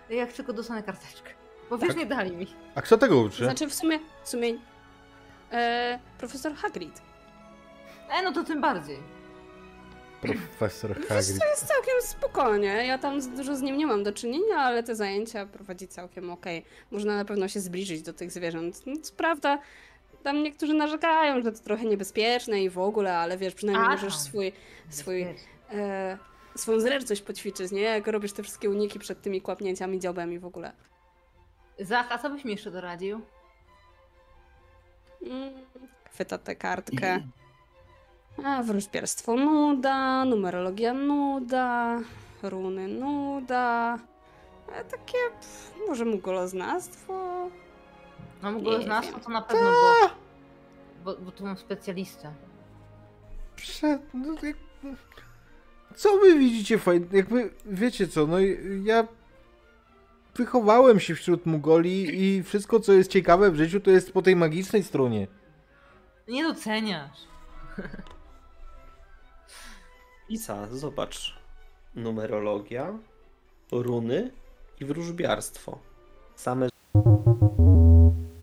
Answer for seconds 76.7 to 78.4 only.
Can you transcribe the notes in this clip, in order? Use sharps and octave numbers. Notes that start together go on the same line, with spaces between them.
G#2
A#2
G#2
A#2
G#2
E2
F#2
E2